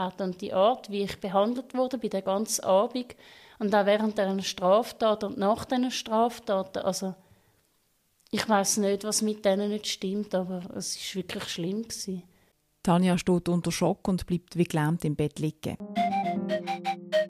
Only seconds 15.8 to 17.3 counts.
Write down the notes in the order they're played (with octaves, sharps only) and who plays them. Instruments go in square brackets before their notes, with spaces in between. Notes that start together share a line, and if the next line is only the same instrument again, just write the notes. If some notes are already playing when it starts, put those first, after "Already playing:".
Already playing: [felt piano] G3 G#3
[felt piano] G3 [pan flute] F5
[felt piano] G3 [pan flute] G5
[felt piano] F3 [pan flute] F5
[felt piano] G3
[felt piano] F3 [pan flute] D#5
[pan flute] G5
G5
D#5